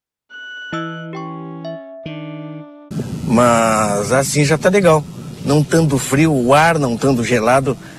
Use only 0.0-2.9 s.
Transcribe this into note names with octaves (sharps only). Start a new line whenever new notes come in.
F#6
E3 E4 D#5 E6
C#4 G4 G5 C#6
E5
D#3 D4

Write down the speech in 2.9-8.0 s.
Mas assim já tá legal. Não tanto frio, o ar não tanto gelado,